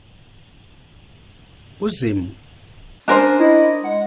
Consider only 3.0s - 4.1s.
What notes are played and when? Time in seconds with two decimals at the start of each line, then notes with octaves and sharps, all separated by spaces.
3.08 C#4 D4 A#4 C5 G#5
3.40 E4 D#5
3.84 G#3 F#5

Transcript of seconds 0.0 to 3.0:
uzimu